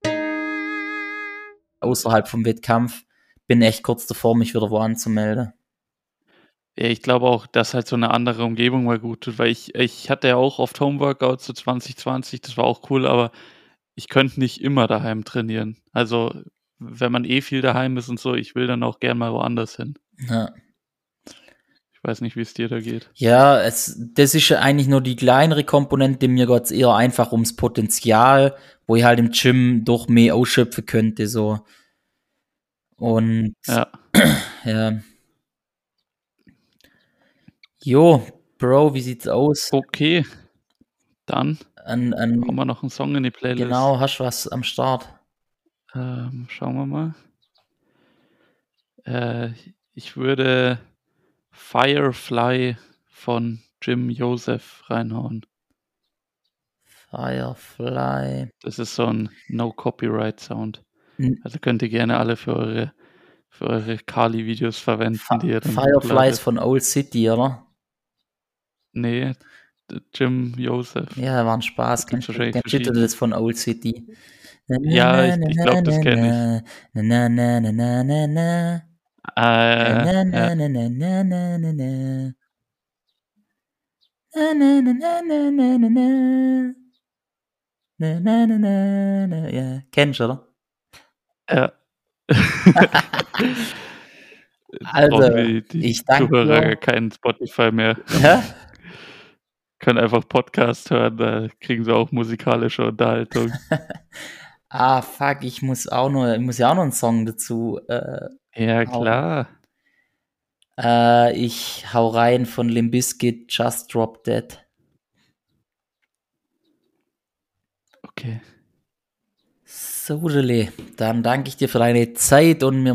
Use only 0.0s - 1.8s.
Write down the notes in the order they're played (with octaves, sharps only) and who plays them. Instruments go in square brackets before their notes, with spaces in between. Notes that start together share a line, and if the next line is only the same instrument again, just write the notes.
[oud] D#4 [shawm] G#4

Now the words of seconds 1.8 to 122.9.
außerhalb vom Wettkampf. Bin echt kurz davor, mich wieder wo anzumelden. Ja, ich glaube auch, dass halt so eine andere Umgebung mal gut tut, weil ich, ich hatte ja auch oft Homeworkouts so 2020, das war auch cool, aber ich könnte nicht immer daheim trainieren. Also wenn man eh viel daheim ist und so, ich will dann auch gern mal woanders hin. Ja. Ich weiß nicht, wie es dir da geht. Ja, es, das ist ja eigentlich nur die kleinere Komponente, mir geht es eher einfach ums Potenzial, wo ich halt im Gym doch mehr ausschöpfen könnte, so. Und ja. ja. Jo, Bro, wie sieht's aus? Okay. Dann an, an, haben wir noch einen Song in die Playlist. Genau, hast du was am Start? Ähm, schauen wir mal. Äh, ich würde Firefly von Jim Joseph reinhauen. Firefly. Das ist so ein No-Copyright-Sound. Also könnt ihr gerne alle für eure, für eure Kali-Videos verwenden, die ihr dann Firefly ist von Old City, oder? Nee, Jim Joseph. Ja, war ein Spaß. Kennst du das von Old City? Ja, ich, ich glaube, das kenne ich. Na, na, na, na, na, na, na. Ah, ja. Na, na, na, na, na, na, na. Na, na, na, na, na, na, na, na. Na, na, na, na, na. Ja, kennst du, oder? Ja. also, die ich danke Zuhörer keinen Spotify mehr. Ja? Können einfach Podcast hören, da kriegen sie auch musikalische Unterhaltung. ah, fuck, ich muss auch noch, ich muss ja auch noch einen Song dazu. Äh, ja, klar. Äh, ich hau rein von Limbiskit, Just Drop Dead. Okay. So, dann danke ich dir für deine Zeit und wir